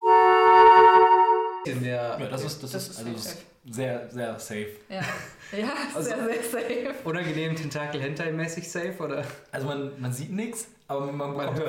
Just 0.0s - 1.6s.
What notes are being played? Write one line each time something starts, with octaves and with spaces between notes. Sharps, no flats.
F#4 A4 A#5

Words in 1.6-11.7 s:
bisschen mehr. Ja, das ist, das Das ist, ist also das safe. sehr, sehr safe. Ja, ja Also- sehr, sehr safe. Unangenehm Tentakel-Hentai-mäßig safe, oder? Also man, man sieht nichts, aber man bekommt auf hört.